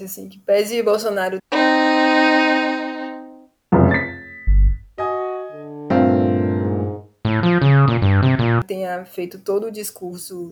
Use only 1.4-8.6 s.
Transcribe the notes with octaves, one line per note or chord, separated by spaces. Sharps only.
C4 D#4
F1 C#2 F#2
A6 B6
G1
F#4 D#5 G#5
D3
G2 A#2 A3 C4 F5
G#2
A2
F3
C#3
A#2
G2
C3
A#2